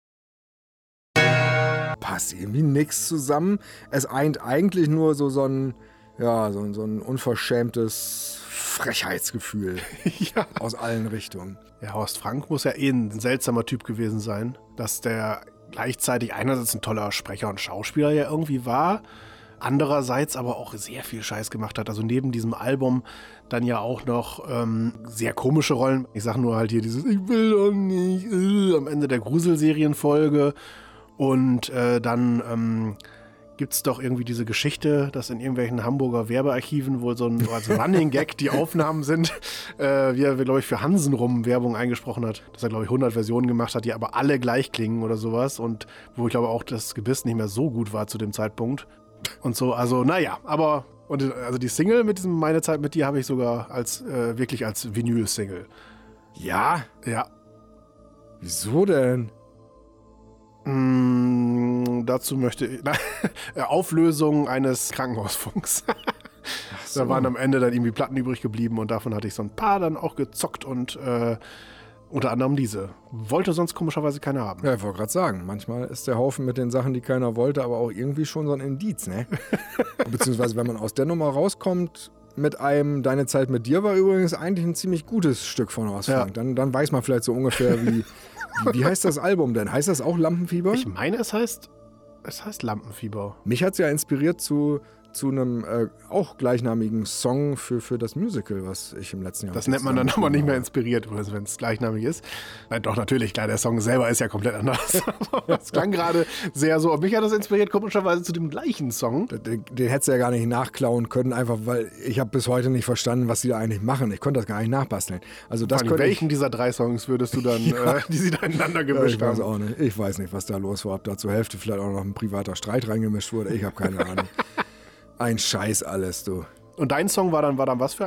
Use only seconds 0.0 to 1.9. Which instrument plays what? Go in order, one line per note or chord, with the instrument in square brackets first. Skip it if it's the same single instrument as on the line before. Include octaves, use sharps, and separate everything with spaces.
[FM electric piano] B2 [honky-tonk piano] D#3 [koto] F#4 C#5